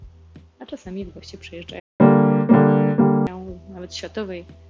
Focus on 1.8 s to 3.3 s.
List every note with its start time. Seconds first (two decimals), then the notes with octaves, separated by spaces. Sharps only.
2.00 D3 G3 A#3
2.49 D3 G3 A#3
2.98 D3 G3 A#3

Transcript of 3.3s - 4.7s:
nawet światowej